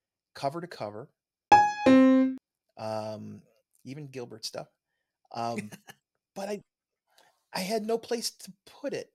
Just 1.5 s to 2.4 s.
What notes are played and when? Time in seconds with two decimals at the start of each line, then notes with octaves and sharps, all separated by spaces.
1.52 G#5
1.86 C4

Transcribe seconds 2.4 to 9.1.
um, even Gilbert stuff. Um, but I I had no place to put it.